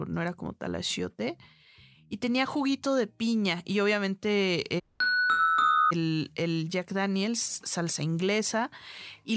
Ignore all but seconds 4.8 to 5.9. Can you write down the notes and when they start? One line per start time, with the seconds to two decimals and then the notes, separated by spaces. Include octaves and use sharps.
5.00 F#6
5.30 E6
5.58 D#6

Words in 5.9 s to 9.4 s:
el, Jack Daniels, salsa inglesa, y